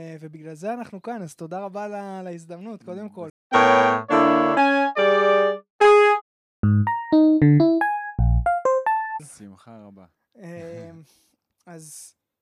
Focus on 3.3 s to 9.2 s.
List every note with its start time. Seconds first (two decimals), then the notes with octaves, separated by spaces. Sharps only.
3.53 A2 B3 A#4 C#5 G5
4.10 D3 A#3 D4 E4 C#5
4.57 C#4 G#5
4.97 G3 G#4 D5
5.82 G#4
6.63 G#2
6.87 A#5
7.12 D#4
7.42 D3
7.60 E4
7.81 G#5
8.19 A#1
8.46 F5
8.65 C5
8.86 A5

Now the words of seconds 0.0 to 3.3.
ובגלל זה אנחנו כאן, אז תודה רבה על ה- על ההזדמנות, קודם כל.